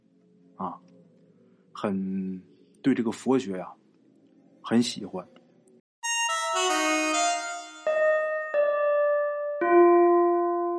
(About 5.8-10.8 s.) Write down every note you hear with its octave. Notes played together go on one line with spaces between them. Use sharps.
A#5
E5
F#4
D#4
F5
D#5
D5
F4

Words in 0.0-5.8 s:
啊，很对这个佛学呀很喜欢。